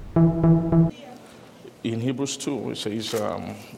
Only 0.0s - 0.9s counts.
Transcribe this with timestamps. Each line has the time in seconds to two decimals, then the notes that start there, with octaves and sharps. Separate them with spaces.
0.16 E3
0.44 E3
0.72 E3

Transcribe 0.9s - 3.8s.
in Hebrews 2, it says, um,